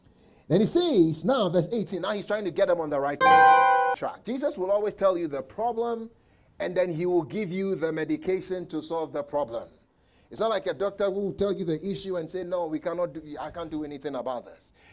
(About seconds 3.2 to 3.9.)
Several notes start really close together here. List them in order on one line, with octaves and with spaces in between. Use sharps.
C5 G5 B4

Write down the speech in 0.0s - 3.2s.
And he says, now, verse 18, now he's trying to get them on the right